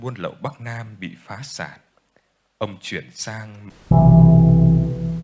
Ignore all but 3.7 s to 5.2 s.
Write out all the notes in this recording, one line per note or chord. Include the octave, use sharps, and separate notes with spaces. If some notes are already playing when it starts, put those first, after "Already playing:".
B1 C3 E3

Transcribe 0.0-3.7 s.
buôn lậu Bắc Nam bị phá sản, ông chuyển sang